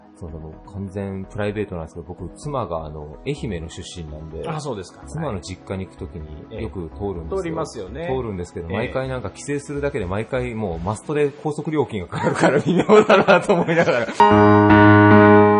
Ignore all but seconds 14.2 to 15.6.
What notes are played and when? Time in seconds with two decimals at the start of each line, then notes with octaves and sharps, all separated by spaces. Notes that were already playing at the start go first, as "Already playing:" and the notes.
Already playing: G#3 A#5
14.31 G#2
14.70 G#2
15.11 G#3